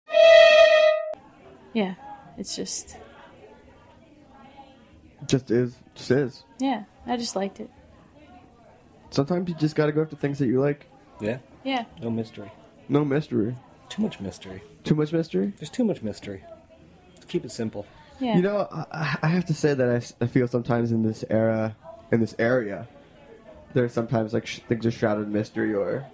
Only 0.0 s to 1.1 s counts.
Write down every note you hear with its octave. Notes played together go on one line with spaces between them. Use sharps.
D#5 E5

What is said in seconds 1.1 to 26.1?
Yeah, it's just Just is, just is. yeah. I just liked it. Sometimes you just got to go after things that you like. Yeah. Yeah. No mystery. No mystery. Too much mystery. Too much mystery? There's too much mystery. Let's keep it simple. Yeah. You know, I, I have to say that I feel sometimes in this era, in this area, there's sometimes like sh- things are shrouded in mystery or.